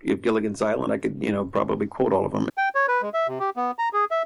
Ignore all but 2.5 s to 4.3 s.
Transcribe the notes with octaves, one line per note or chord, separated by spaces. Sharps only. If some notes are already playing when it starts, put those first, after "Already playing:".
G5
C#5
B4
G#3
E5
C3
G4
B3
A#5
G#4
E5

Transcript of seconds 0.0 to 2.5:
of Gilligan's Island. I could, you know, probably quote all of them.